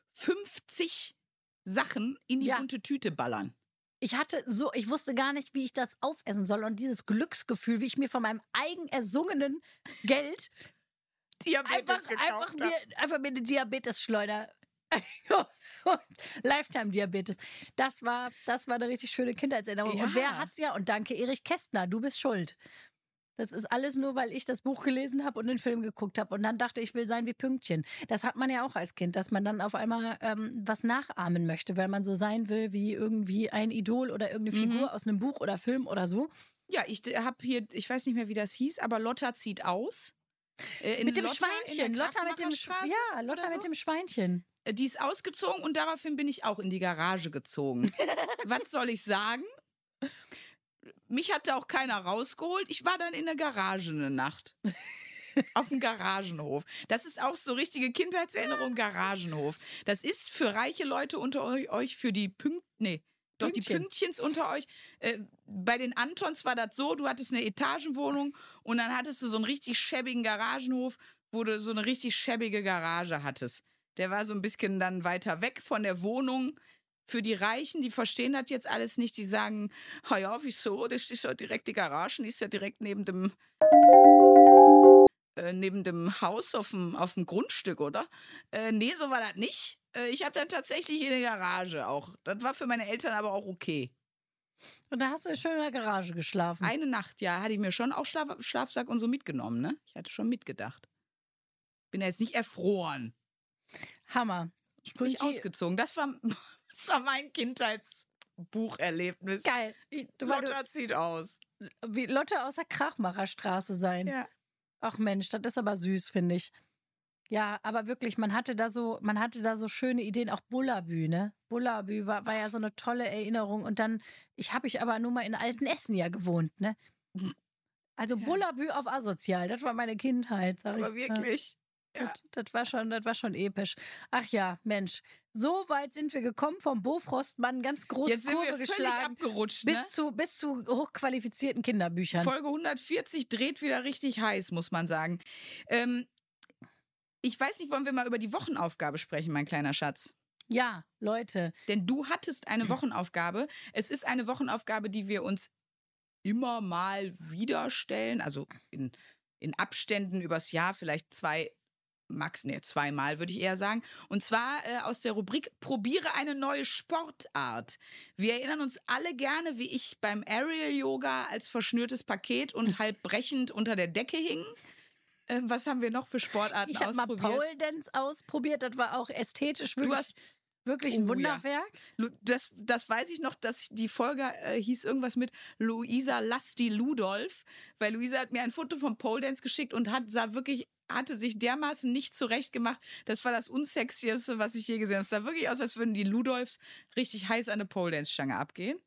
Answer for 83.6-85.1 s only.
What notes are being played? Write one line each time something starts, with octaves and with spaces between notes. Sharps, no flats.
D#5
D4 F5
F5
G4 C5 G5
D4 F5
G4 C5
D4 F5
G5
G4 C5
G#5
D4
G4 C5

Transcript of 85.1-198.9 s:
äh, neben dem Haus auf dem, auf dem Grundstück, oder? Äh, nee, so war das nicht. Äh, ich habe dann tatsächlich in der Garage auch. Das war für meine Eltern aber auch okay. Und da hast du schön in der Garage geschlafen. Eine Nacht, ja, hatte ich mir schon auch Schlaf Schlafsack und so mitgenommen, ne? Ich hatte schon mitgedacht. Bin ja jetzt nicht erfroren. Hammer. Bin ich Sprüche- ausgezogen. Das war, das war mein Kindheitsbucherlebnis. Geil. Lotta zieht aus. wie Lotte aus der Krachmacherstraße sein. Ja. Ach Mensch, das ist aber süß, finde ich. Ja, aber wirklich, man hatte da so, man hatte da so schöne Ideen, auch Bullabü, ne? Bullabü war, war ja so eine tolle Erinnerung. Und dann, ich habe ich aber nur mal in Altenessen ja gewohnt, ne? Also Ja. Bullabü auf asozial, das war meine Kindheit, sag Aber ich. wirklich. Ja. Das, das war schon, das war schon episch. Ach ja, Mensch, so weit sind wir gekommen vom Bofrostmann, ganz große Jetzt sind Kurve geschlagen, abgerutscht, ne? bis zu bis zu hochqualifizierten Kinderbüchern. Folge 140 dreht wieder richtig heiß, muss man sagen. Ähm, ich weiß nicht, wollen wir mal über die Wochenaufgabe sprechen, mein kleiner Schatz? Ja, Leute, Denn du hattest eine Wochenaufgabe. Es ist eine Wochenaufgabe, die wir uns immer mal wieder stellen, also in, in Abständen übers Jahr, vielleicht zwei, max, nee, zweimal würde ich eher sagen. Und zwar äh, aus der Rubrik Probiere eine neue Sportart. Wir erinnern uns alle gerne, wie ich beim Aerial Yoga als verschnürtes Paket und halb brechend unter der Decke hing. Ähm, was haben wir noch für Sportarten Ich habe mal ausprobiert? Pole Dance ausprobiert. Das war auch ästhetisch wirklich, hast- wirklich ein Oh, ja. Wunderwerk. Lu- Das, das weiß ich noch, dass die Folge äh, hieß irgendwas mit Luisa Lasti Ludolf, weil Luisa hat mir ein Foto vom Pole Dance geschickt und hat sah wirklich hatte sich dermaßen nicht zurecht gemacht. Das war das unsexieste, was ich je gesehen habe. Es sah wirklich aus, als würden die Ludolfs richtig heiß an eine Pole Dance Stange abgehen.